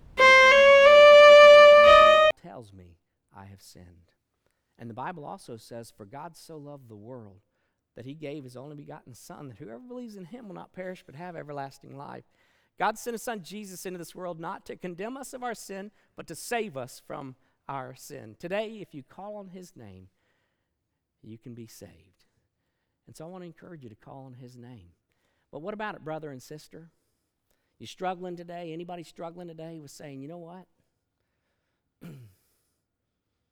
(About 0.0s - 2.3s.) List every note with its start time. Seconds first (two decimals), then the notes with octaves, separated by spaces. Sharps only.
0.19 C5
0.51 C#5
0.85 D5
1.85 D#5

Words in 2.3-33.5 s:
tells me I have sinned. And the Bible also says, For God so loved the world that he gave his only begotten Son, that whoever believes in him will not perish but have everlasting life. God sent his Son Jesus into this world not to condemn us of our sin, but to save us from our sin. Today, if you call on his name, you can be saved. And so I want to encourage you to call on his name. But what about it, brother and sister? You struggling today? Anybody struggling today with saying, you know what? I